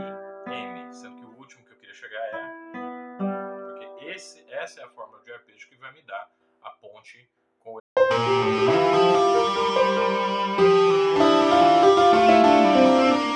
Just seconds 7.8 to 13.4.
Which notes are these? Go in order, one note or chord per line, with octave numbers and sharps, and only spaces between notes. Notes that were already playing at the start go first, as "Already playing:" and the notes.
C5
A#2 A#4
G4
A2 G4
G4
E4
E3 F4
F3 G4
G3 F4
A#4
A#4
C5
A#4
F3 G4
E3
D4
F3 E4
G3
F4
E3
G3 G4
F4
A3 F4
E4
A3 D4
G3
C4
A#3
C4
D4
A#3